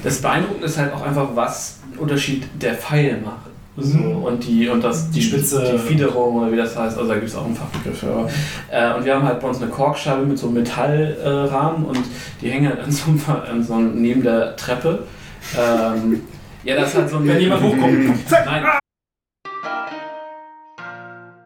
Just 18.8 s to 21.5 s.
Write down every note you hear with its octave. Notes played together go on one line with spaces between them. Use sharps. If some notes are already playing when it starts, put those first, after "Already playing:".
G4
A#3 D4 E4 A#4 D#5 G5
D#4 D#5
A#2 F3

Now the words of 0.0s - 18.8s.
Das Beeindruckende ist halt auch einfach, was Unterschied der Pfeil macht. So, Mhm. und die und das Die Spitze. die Fiederung oder wie das heißt, also da gibt es auch einen Fachbegriff. Aber, äh, und wir haben halt bei uns eine Korkscheibe mit so einem Metallrahmen äh, und die hängen halt an so, einem, an so neben der Treppe. Ähm, ja, das ist halt so ein. Wenn jemand hochkommt, Nein,